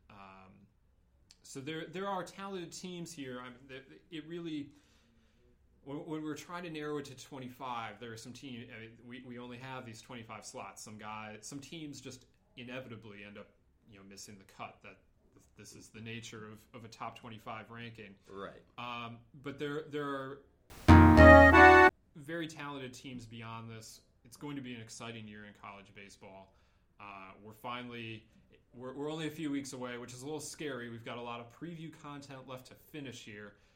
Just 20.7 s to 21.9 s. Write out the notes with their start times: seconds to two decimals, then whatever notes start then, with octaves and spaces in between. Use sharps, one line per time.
20.88 F2 A#2 D#3
21.17 E2 C#4 D#5
21.53 D4 E4 F#4 F#5 A5